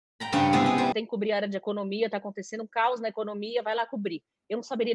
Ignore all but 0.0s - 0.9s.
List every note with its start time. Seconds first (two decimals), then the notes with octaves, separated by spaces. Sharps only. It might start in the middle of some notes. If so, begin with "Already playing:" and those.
0.20 G5 A#5 B5
0.32 G2 C#3 G3 C#4 C#5 G5
0.53 C3 G#3 B3 D#4 E4
0.66 G#4
0.78 G3 C5